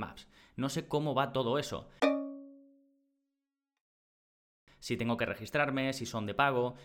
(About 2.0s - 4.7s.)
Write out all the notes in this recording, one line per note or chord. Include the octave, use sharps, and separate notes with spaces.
C#4 D5 D#5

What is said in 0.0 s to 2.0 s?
Maps. No sé cómo va todo eso.